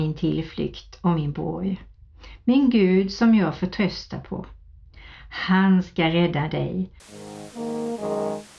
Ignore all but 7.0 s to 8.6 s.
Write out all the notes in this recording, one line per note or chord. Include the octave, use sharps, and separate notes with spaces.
G#2 D#3
G#2 D#3 A#3
F#2 D#3 G#3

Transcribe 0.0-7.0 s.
min tillflykt och min borg min Gud som jag förtröstar på. Han ska rädda dig